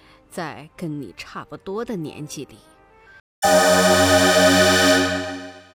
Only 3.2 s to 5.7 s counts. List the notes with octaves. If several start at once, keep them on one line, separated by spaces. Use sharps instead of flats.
F#2 D#5 G5 F#6 A6